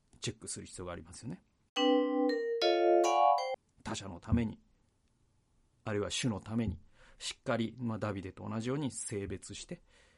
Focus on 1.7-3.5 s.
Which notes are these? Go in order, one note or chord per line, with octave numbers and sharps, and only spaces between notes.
C4 D4 B4 G5
A#4
F4 A4 C#5 D#5 F5
D5 F5 F#5 G#5 B5 C#6
C5 G5